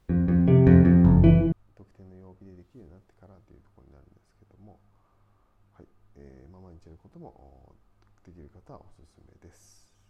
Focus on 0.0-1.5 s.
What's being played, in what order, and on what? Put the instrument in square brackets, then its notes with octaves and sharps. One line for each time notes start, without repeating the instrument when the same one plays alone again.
[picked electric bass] F2
F2
C3
F2
F2
F#1
E3